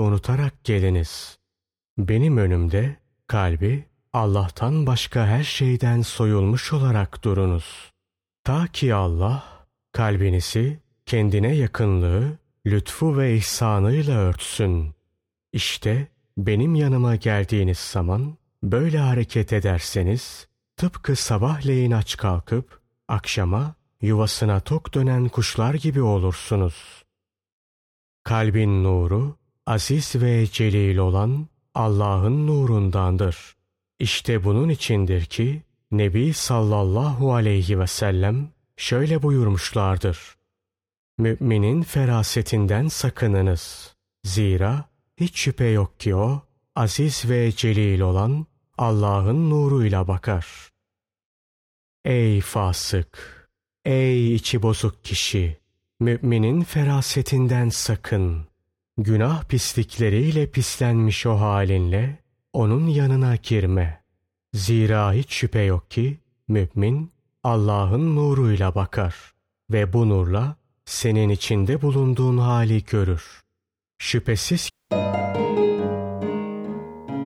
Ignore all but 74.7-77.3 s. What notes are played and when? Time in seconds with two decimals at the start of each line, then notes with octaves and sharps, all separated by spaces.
74.91 G2 D#5
75.14 F5
75.34 D#3 G#3 A#4
75.57 G#4
75.78 G2
76.21 D#3 G#3
76.64 D#2
77.08 C#3